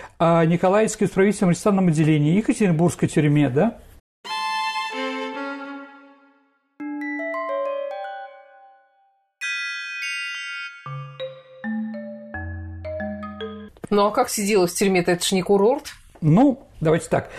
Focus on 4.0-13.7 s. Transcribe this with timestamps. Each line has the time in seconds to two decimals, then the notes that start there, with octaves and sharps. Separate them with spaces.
4.25 A5 C6
4.92 C4 A4
5.35 C#4
6.80 D4
7.01 B6
7.19 E5
7.34 C6
7.49 C#5
7.66 D5
7.91 G5
8.04 F#6
9.41 F6 G6 G#6 B6 D#7
10.02 C#7 F7
10.35 F6
10.86 C#3
11.20 C5
11.64 A3
11.94 D5
12.34 F2
12.85 D#5
13.00 G#3
13.23 D#6
13.41 A4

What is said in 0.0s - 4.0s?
а Николаевской исправительном ресторанном отделении, Екатеринбургской тюрьме, да.